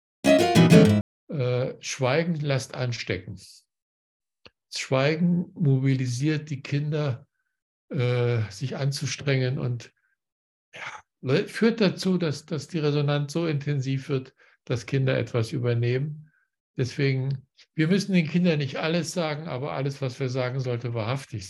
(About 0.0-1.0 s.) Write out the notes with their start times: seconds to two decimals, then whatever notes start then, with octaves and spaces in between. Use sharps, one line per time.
0.24 A#3 C#4 D#5 E5
0.39 F4 F#4 A#4 D#5 F5
0.55 A#2 E3 B3 D4 D#4 F#4
0.70 D3 E3 G#3 A3 B3 C#4
0.85 G#2 E4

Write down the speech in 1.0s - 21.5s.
Äh, Schweigen lässt anstecken. Schweigen mobilisiert die Kinder, äh, sich anzustrengen und ja, führt dazu, dass, dass die Resonanz so intensiv wird, dass Kinder etwas übernehmen. Deswegen, wir müssen den Kindern nicht alles sagen, aber alles, was wir sagen, sollte wahrhaftig